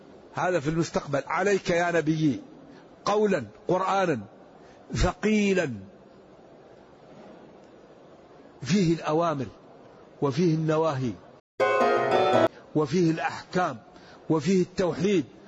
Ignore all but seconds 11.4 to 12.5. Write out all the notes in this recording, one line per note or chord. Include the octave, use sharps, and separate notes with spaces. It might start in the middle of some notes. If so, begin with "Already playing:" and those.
G#4 C5 C#5 F#5
F4 G#4 A#4 F5
C3
F#3 A4 C#5 D5
B3 C#4 D#4 E4 A#4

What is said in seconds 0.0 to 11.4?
هذا في المستقبل. عليك يا نبي قولا قرآنا. ثقيلا. فيه الأوامر وفيه النواهي